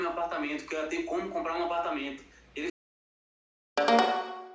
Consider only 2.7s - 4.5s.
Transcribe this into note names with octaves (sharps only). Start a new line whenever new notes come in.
D3
A#3
F#4